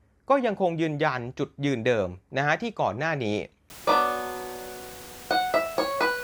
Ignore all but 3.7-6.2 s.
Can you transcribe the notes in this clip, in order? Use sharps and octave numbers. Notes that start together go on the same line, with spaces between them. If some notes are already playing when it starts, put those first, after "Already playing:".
F#3 B3 D4 D5
F#5
E5
C#5
B4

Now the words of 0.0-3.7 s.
ก็ยังคงยืนยันจุดยืนเดิมนะฮะที่ก่อนหน้านี้